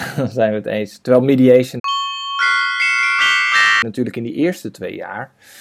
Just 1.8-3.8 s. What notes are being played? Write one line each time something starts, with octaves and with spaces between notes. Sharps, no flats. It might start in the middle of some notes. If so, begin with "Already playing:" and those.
C#6 G7
F6 F#6 B6 C7
C7 C#7 E7
C7 D7
D6 F#6 G6 B6 F7 G7
D6 E6 G6 A6 A#6 E7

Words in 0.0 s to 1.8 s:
dan zijn we het eens. Terwijl mediation